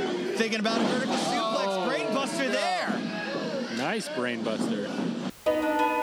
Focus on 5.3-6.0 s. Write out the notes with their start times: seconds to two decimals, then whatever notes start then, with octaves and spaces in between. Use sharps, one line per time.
5.46 B3 D#4 D#5
5.62 D4
5.79 B3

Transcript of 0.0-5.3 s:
thinking about a vertical suplex. Oh, Brain buster there. Nice brain buster.